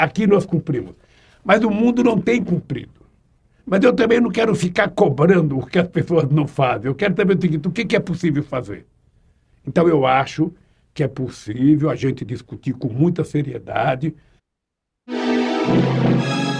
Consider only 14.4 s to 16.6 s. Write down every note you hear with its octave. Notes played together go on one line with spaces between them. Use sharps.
B3 D#4 E4 G4 A4
C3 E3 F#3 A#3
C#3 G#5 D#6 E6 G#6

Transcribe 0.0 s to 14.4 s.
Aqui nós cumprimos. Mas o mundo não tem cumprido. Mas eu também não quero ficar cobrando o que as pessoas não fazem. Eu quero saber o seguinte: o que é possível fazer? Então, eu acho que é possível a gente discutir com muita seriedade.